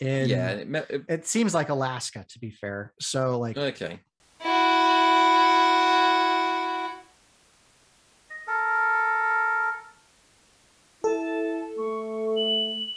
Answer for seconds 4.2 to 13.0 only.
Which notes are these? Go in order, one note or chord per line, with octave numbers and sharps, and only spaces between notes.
E4 F#4
D#5
A4 A#4
E4 A4 A5
A3 C#6
F#7